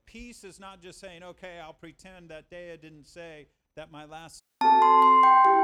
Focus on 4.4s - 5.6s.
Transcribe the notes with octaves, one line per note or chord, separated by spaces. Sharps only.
C4 F#4 A4 A5
C6
C6
G5
E4 G4 G5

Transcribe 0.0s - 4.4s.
Peace is not just saying, okay, I'll pretend that I didn't say that my last